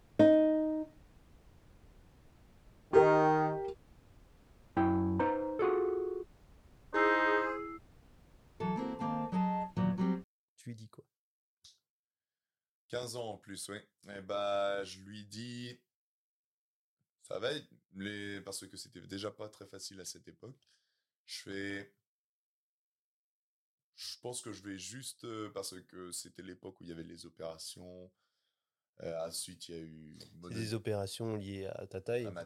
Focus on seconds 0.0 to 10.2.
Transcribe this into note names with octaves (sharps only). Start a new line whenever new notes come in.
D#4
D#3 G4 A#4
F#2 E4 G5
D#4 B4 C5 A#5
F4 F#4 G#4 A4
D#4 E4 G#4 C5 E6 C7
E3 F#3 A4
A#3 C4 E4 F#4
D#3 E3 A#3 C4 F5 A5
F#3 G#4 C#5 D#5 A5
E2 A#2 D#3 F#3 D#4
F#3 G3 C4